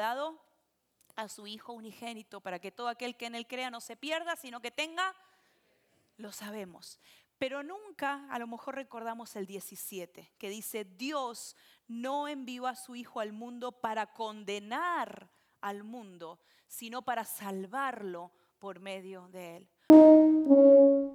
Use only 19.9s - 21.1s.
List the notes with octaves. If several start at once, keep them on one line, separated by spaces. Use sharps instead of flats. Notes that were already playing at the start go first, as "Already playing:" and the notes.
Already playing: D#4
C#4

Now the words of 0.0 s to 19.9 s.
dado a su Hijo unigénito para que todo aquel que en él crea no se pierda, sino que tenga, lo sabemos. Pero nunca a lo mejor recordamos el 17, que dice, Dios no envió a su Hijo al mundo para condenar al mundo, sino para salvarlo por medio de él.